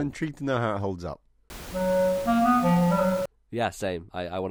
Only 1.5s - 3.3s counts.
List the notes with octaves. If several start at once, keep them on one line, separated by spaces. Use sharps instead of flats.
F#3
A#3
B3
F3
F3
G3
F#3